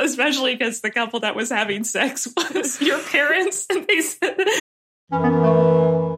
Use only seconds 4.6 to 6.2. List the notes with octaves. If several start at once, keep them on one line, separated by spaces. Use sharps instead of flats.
F#2 E3 C#4
B3
A3